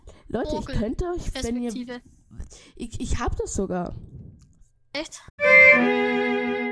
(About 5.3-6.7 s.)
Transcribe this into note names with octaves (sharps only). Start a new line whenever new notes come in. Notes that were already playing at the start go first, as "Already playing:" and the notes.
C5 D5
B3 G#4